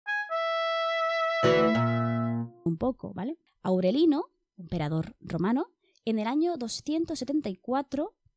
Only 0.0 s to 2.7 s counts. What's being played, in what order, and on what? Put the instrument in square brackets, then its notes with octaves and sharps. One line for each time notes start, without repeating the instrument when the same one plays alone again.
[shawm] G#5
E5
[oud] D2 E3 F#4
A#2